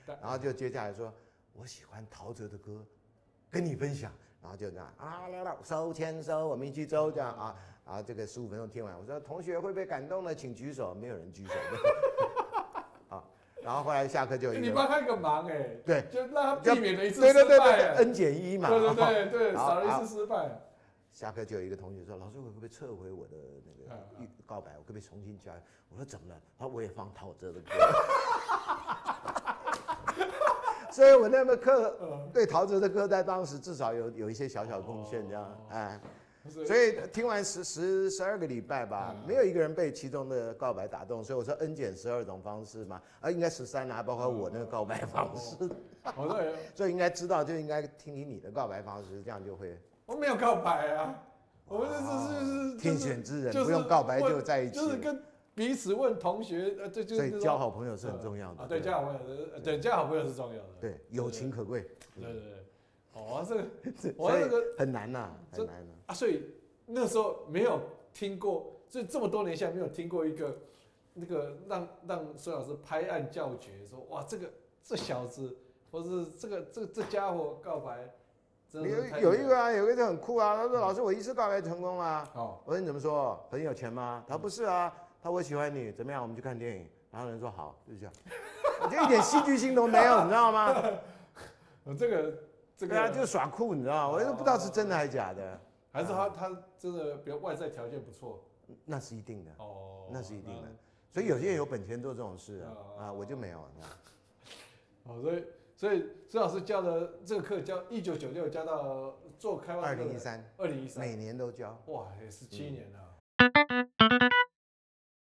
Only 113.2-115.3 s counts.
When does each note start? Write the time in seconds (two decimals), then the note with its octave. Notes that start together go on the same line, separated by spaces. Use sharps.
113.40 B3
113.56 D4
113.70 B3
114.01 A3
114.11 B3
114.21 B3
114.31 B4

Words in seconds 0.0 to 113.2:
然后就接下来说，我喜欢陶喆的歌，跟你分享。然后就这样啊来了，收签收，我们一起走这样啊。然后这个十五分钟听完，我说同学会被感动的，请举手。没有人举手。啊，然后后来下课就你帮他一个忙哎，对，就让他避免了一次失败。对对对，N 减一嘛。对对对对，少了一次失败。下课就有一个同学说：“老师，我可不可以撤回我的那个告白？我可不可以重新加？”我说：“怎么了？”他说：“我也放陶喆的歌。”所以，我那门课对陶喆的歌在当时至少有有一些小小贡献，这样哎。所以听完十十十二个礼拜吧，没有一个人被其中的告白打动。所以我说 N 减十二种方式嘛，啊，应该十三啊，包括我那个告白方式。所以应该知道，就应该听听你的告白方式，这样就会。我没有告白啊，我们这是是天选之人，不用告白就在一起，就是跟彼此问同学，呃，这就所以交好朋友是很重要的啊，对，交好朋友，对，交好朋友是重要的，对，友情可贵，对对对，哦，这个，我这个很难呐，很难呐啊，所以那时候没有听过，所以这么多年下来没有听过一个那个让让孙老师拍案叫绝，说哇，这个这小子，或是这个这这家伙告白。有有一个啊，有一个就很酷啊。他说：“老师，我一次告白成功了。”哦，我说：“你怎么说？很有钱吗？”他说：“不是啊。”他说：“我喜欢你，怎么样？我们去看电影。”然后人说：“好，就这样。”我就一点戏剧性都没有，你知道吗？我这个这个啊，就耍酷，你知道吗？我都不知道是真的还是假的。还是他他真的比如外在条件不错，那是一定的哦，那是一定的。所以有些人有本钱做这种事啊，我就没有。哦，所以。所以孙老师教的这个课教一九九六教到做开发二零一三，二零一三，每年都教。哇，也是七年了。